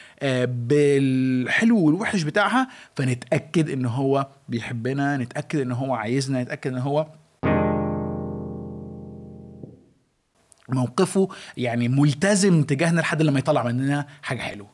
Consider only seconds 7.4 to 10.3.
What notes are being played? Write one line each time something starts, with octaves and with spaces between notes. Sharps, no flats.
F2 C3 D#3 G#3 D4 D#4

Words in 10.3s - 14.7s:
موقفه يعني ملتزم تجاهنا لحد لما يطلع مننا حاجة حلوة.